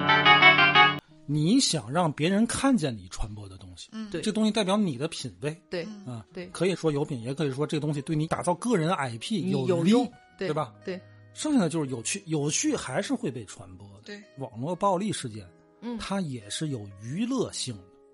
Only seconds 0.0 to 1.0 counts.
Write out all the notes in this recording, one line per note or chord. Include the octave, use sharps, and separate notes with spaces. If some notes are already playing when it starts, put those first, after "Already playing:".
Already playing: F#2 D3
G4 A4
F#4 G#4
E4 F#4
F4 G4
F#4 G#4